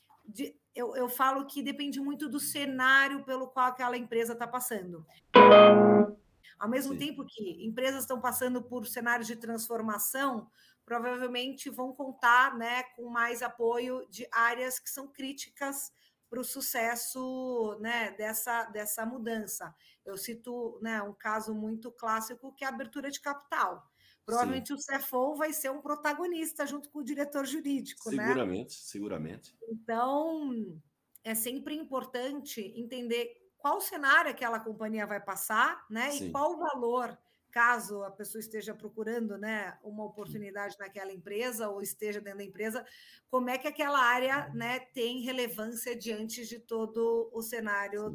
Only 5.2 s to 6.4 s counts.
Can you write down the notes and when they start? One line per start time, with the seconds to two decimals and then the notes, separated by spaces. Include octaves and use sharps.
5.36 A#2 G#3 B4
5.51 D#5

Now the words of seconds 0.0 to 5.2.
de, eu, eu falo que depende muito do cenário pelo qual aquela empresa está passando.